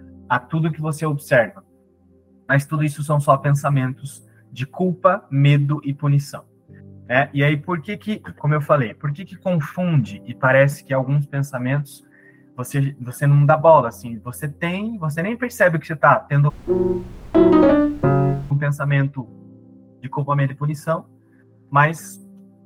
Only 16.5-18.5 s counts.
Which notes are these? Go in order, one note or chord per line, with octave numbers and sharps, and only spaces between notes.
A#2 F#3
A#2 F#3 E4
D#4
C#4
D4
C#3 F#3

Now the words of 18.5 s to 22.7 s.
um pensamento de culpamento e punição, mas